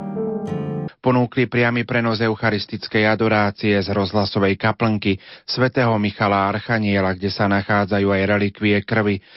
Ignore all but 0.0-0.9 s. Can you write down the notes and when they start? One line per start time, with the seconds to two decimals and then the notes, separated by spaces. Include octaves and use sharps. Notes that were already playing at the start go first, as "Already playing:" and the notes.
Already playing: D#3 F#3 G3 A#3 D4 G4
0.16 A3
0.27 G#3
0.37 A3
0.45 F2 D3 F3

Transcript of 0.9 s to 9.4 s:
ponúkli priamy prenos eucharistickej adorácie z rozhlasovej kaplnky svätého Michala Archaniela, kde sa nachádzajú aj relikvie krvi